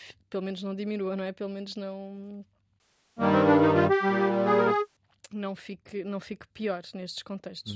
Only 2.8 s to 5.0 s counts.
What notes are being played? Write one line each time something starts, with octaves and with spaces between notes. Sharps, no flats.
G2 D#3 G3 A#3
C4
D4
D#4
F4
G4
A#2 G3
G#4
A#4
G#4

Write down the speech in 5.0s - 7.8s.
não fique, não fique pior nestes contextos.